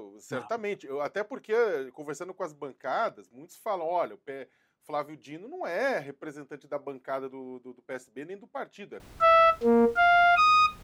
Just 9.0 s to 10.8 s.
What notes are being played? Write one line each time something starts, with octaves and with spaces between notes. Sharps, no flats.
E5
A#3
F5
D#6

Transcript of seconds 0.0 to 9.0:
Certamente, eu, até porque, conversando com as bancadas, muitos falam: olha, o pé Flávio Dino não é representante da bancada do, do, do, PSB nem do partido, é